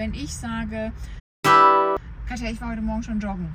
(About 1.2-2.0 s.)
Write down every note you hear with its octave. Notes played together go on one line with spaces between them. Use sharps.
G3 E4 G4 B4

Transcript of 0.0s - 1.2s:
Wenn ich sage,